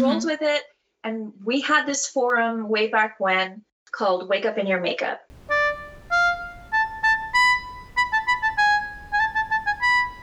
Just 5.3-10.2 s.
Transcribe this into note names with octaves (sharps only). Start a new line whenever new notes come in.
D5
F5
A5
A5
B5
B5
A5
B5
A5
G#5
G#5
A5
A5
A5
G#5
B5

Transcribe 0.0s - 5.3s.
rolled with it. And we had this forum way back when called Wake Up in Your Makeup.